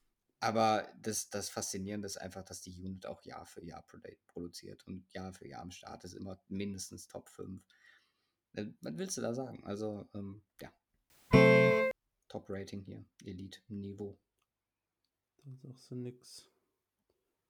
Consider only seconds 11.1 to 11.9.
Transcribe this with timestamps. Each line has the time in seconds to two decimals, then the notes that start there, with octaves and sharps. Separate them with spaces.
11.33 C3 F#3 A3 C4 C5